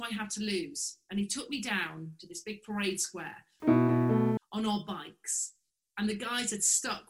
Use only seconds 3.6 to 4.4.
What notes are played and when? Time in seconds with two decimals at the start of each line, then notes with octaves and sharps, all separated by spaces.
3.62 D#4
3.67 B2 E4
3.89 B2
4.09 A3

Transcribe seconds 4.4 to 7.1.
on our bikes. And the guys had stuck